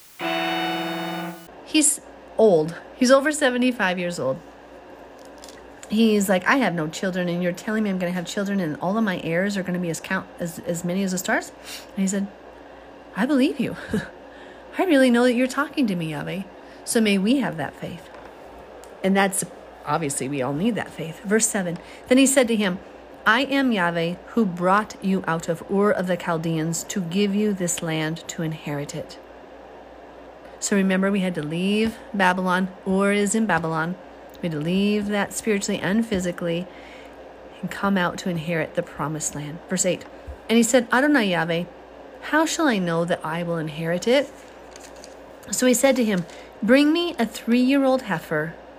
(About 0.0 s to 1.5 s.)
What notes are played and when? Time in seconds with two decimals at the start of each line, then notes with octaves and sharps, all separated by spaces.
0.21 F3 E4 F#5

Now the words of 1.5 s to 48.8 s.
he's old. He's over 75 years old he's like, I have no children, and you're telling me I'm going to have children, and all of my heirs are going to be as count as as many as the stars. And he said, I believe you. I really know that you're talking to me, Yahweh. So may we have that faith. And that's obviously we all need that faith. Verse 7 Then he said to him, I am Yahweh who brought you out of Ur of the Chaldeans to give you this land to inherit it. So remember, we had to leave Babylon. Ur is in Babylon. We to leave that spiritually and physically and come out to inherit the promised land. Verse 8 And he said, Adonai Yahweh, how shall I know that I will inherit it? So he said to him, Bring me a three year old heifer,